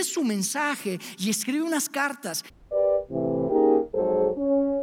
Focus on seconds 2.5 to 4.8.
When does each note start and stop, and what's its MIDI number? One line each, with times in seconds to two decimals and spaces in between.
2.72 2.97 67
2.72 2.97 70
2.72 2.97 71
2.72 2.97 74
3.10 3.47 45
3.10 3.47 48
3.10 3.47 52
3.49 3.78 58
3.49 3.78 61
3.49 3.78 63
3.49 3.78 67
3.49 3.78 68
3.49 3.78 70
3.94 4.29 41
3.94 4.29 44
3.94 4.29 54
3.94 4.29 68
3.94 4.29 69
3.94 4.29 72
4.37 4.80 61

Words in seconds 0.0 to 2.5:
su mensaje y escribe unas cartas.